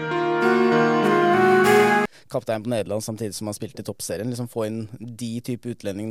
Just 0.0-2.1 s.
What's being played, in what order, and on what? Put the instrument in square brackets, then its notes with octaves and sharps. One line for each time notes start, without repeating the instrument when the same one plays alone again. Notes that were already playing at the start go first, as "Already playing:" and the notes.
Already playing: [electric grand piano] D#3 A#3 A#4
F4
[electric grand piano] A#3 [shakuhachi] F#4
[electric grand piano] D#3 [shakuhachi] F4
[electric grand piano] G#3 [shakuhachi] F#4
[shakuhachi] F4
[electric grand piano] A#2 [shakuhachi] F#4
[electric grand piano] A#2 [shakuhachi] G#4